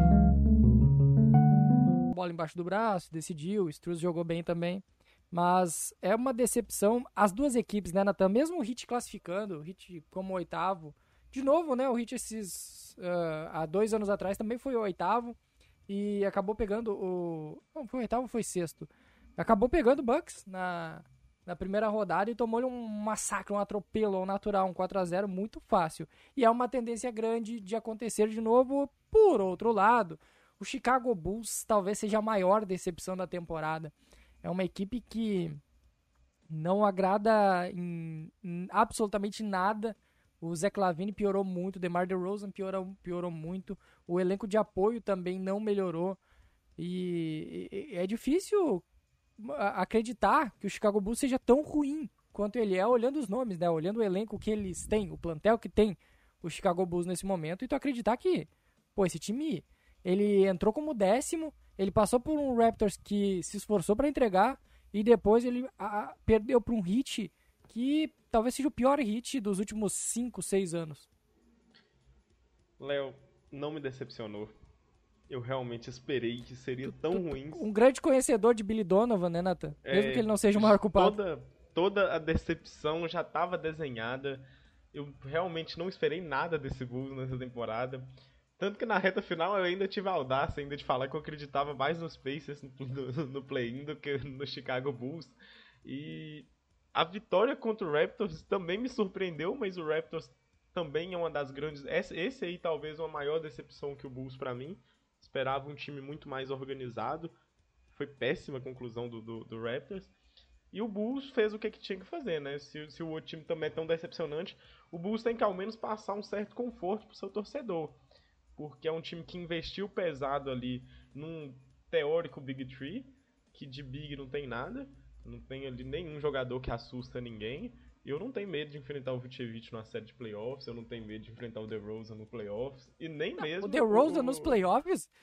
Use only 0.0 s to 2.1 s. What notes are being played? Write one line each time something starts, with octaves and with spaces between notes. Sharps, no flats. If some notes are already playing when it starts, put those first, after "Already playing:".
Already playing: C#2 E3 F#3 F5
G#3
C#2
A3
B2
C#3
C#3
A3
D3 F#5
G3
B3
F3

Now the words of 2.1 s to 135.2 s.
bola embaixo do braço, decidiu, o Struz jogou bem também. Mas é uma decepção as duas equipes, né, Natan? Mesmo o Heat classificando, o Heat como oitavo, de novo, né? O Heat esses uh, há dois anos atrás também foi o oitavo e acabou pegando o não foi o oitavo, foi sexto. Acabou pegando o Bucks na na primeira rodada e tomou um massacre, um atropelo, natural, um 4 a 0 muito fácil. E é uma tendência grande de acontecer de novo. Por outro lado, o Chicago Bulls talvez seja a maior decepção da temporada. É uma equipe que não agrada em, em absolutamente nada. O Zé Clavini piorou muito, o DeMar DeRozan piorou, piorou muito, o elenco de apoio também não melhorou. E, e é difícil acreditar que o Chicago Bulls seja tão ruim quanto ele é, olhando os nomes, né? Olhando o elenco que eles têm, o plantel que tem o Chicago Bulls nesse momento, e tu acreditar que, pô, esse time, ele entrou como décimo, ele passou por um Raptors que se esforçou para entregar, e depois ele a, perdeu para um hit que talvez seja o pior hit dos últimos 5, 6 anos. Léo, não me decepcionou. Eu realmente esperei que seria tão ruim. Um grande conhecedor de Billy Donovan, né, Nathan? É, Mesmo que ele não seja o maior culpado. Toda, toda a decepção já estava desenhada. Eu realmente não esperei nada desse Bulls nessa temporada. Tanto que na reta final eu ainda tive a audácia ainda de falar que eu acreditava mais nos Pacers no, no play-in do que no Chicago Bulls. E a vitória contra o Raptors também me surpreendeu, mas o Raptors também é uma das grandes. Esse aí talvez uma maior decepção que o Bulls para mim. Esperava um time muito mais organizado. Foi péssima a conclusão do, do, do Raptors. E o Bulls fez o que, que tinha que fazer, né? Se, se o outro time também é tão decepcionante, o Bulls tem que ao menos passar um certo conforto pro seu torcedor. Porque é um time que investiu pesado ali num teórico Big Tree, que de Big não tem nada. Não tem ali nenhum jogador que assusta ninguém. Eu não tenho medo de enfrentar o Vucevic numa série de playoffs, eu não tenho medo de enfrentar o DeRozan no playoffs, e nem mesmo... O DeRozan o... nos playoffs?